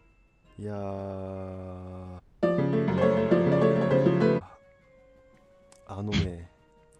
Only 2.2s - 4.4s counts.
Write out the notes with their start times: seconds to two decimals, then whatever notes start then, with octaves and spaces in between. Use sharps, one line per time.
2.43 F3 D5
2.58 C#3
2.73 A3
2.88 F#2
2.98 C5
3.01 A3 C#5
3.17 A3
3.31 F3 D5
3.46 C#3
3.52 D5
3.61 A3 C#5
3.76 A3
3.81 C#5
3.91 C#3 C5
4.06 F3
4.20 A3 B4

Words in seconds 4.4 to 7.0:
あのね